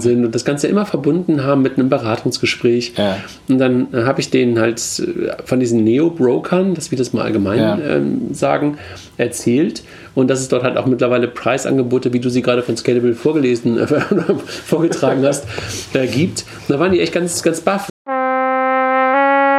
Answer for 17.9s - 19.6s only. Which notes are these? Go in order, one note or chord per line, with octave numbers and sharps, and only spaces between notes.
C4
C#4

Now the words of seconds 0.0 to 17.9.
sind und das Ganze immer verbunden haben mit einem Beratungsgespräch. Ja. Und dann habe ich denen halt äh, von diesen Neo-Brokern, das wir das mal allgemein ja. ähm, sagen, erzählt. Und dass es dort halt auch mittlerweile Preisangebote, wie du sie gerade von Scalable vorgelesen, äh, vorgetragen hast, äh, gibt. Und da waren die echt ganz, ganz baff.